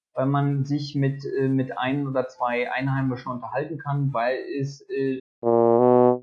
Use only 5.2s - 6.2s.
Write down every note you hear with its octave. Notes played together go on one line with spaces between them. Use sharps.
A#2
B2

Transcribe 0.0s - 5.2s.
weil man sich mit, äh, mit ein oder zwei Einheimischen unterhalten kann, weil es äh,